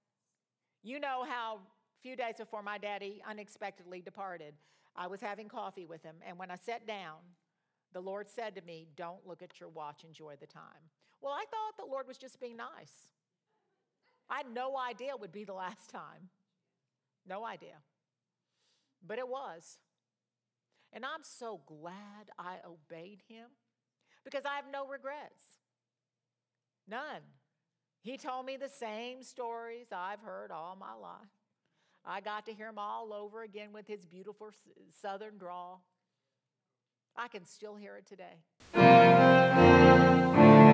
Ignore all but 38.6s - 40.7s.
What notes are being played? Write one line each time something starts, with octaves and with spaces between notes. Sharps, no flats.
C3 F3 G3 A#3 F4
C4
F2 D3 F3 A#3 C4
A2 D3 F3 A3 D4